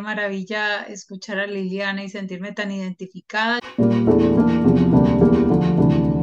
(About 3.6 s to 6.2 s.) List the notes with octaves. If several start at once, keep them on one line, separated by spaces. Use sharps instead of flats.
A#2 G3 A#3
E2 E3 A3 D4
E3 A#3 D4
E2 C3 F3
D2 C3 G3 A#3 D4
E2 E3 G3 A#3
D3 F3 A3
D2 C3 E3 A3 D4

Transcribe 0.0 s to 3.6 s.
maravilla escuchar a Liliana y sentirme tan identificada.